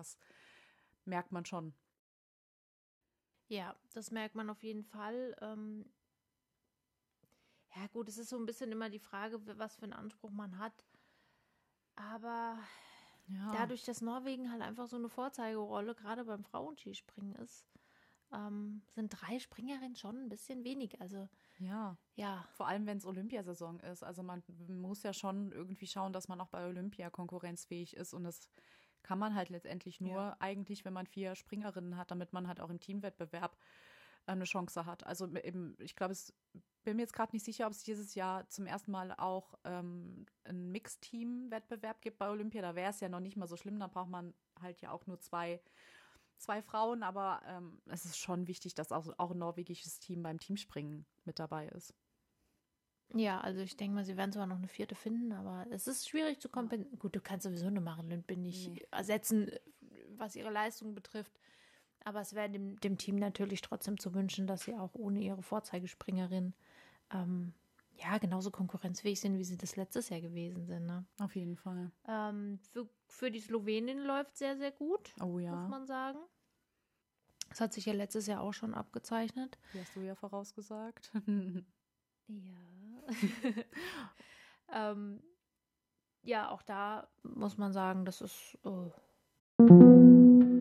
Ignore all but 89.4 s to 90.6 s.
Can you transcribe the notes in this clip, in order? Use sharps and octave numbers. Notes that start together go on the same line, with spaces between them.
A#3
F3
B3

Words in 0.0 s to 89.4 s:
das merkt man schon. Ja, das merkt man auf jeden Fall. Ähm ja, gut, es ist so ein bisschen immer die Frage, was für einen Anspruch man hat. Aber Ja. dadurch, dass Norwegen halt einfach so eine Vorzeigerolle gerade beim Frauenskispringen ist, ähm, sind drei Springerinnen schon ein bisschen wenig. Also ja. ja, Vor allem, wenn es Olympiasaison ist. Also man muss ja schon irgendwie schauen, dass man auch bei Olympia konkurrenzfähig ist. Und das kann man halt letztendlich nur Ja. eigentlich, wenn man vier Springerinnen hat, damit man halt auch im Teamwettbewerb äh, eine Chance hat. Also eben, ich glaube, es bin mir jetzt gerade nicht sicher, ob es dieses Jahr zum ersten Mal auch ähm, einen Mixteam-Wettbewerb gibt bei Olympia. Da wäre es ja noch nicht mal so schlimm. Da braucht man halt ja auch nur zwei, zwei Frauen. Aber ähm, es ist schon wichtig, dass auch, auch ein norwegisches Team beim Teamspringen mit dabei ist. Ja, also ich denke mal, sie werden zwar noch eine vierte finden, aber es ist schwierig zu kompensieren. Gut, du kannst sowieso eine Maren Lündby nicht Nee. ersetzen, was ihre Leistung betrifft. Aber es wäre dem, dem Team natürlich trotzdem zu wünschen, dass sie auch ohne ihre Vorzeigespringerin ähm, ja genauso konkurrenzfähig sind, wie sie das letztes Jahr gewesen sind. Ne? Auf jeden Fall. Ähm, für, für die Slowenin läuft sehr, sehr gut, Oh ja. muss man sagen. Das hat sich ja letztes Jahr auch schon abgezeichnet. Wie hast du ja vorausgesagt? Ja. ähm, ja, auch da muss man sagen, das ist äh,